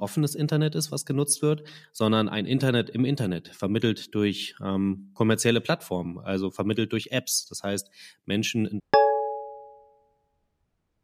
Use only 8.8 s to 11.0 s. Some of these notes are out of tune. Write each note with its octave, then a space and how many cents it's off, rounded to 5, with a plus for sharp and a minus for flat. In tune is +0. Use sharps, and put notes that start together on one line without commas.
A4 -10 C#5 +35 G#5 +0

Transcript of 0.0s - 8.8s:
offenes Internet ist, was genutzt wird, sondern ein Internet im Internet, vermittelt durch ähm, kommerzielle Plattformen, also vermittelt durch Apps. Das heißt, Menschen